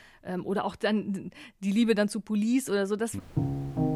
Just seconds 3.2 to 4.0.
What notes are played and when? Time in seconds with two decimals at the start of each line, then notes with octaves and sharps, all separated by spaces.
3.37 C#2
3.76 C3 D#3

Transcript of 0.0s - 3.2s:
Ähm, oder auch dann die Liebe dann zu Police oder so. Das hm.